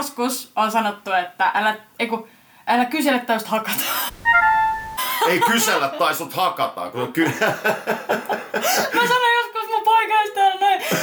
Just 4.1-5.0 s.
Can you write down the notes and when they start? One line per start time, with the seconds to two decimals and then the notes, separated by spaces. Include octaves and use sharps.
4.26 A#5
4.34 F5
4.41 A5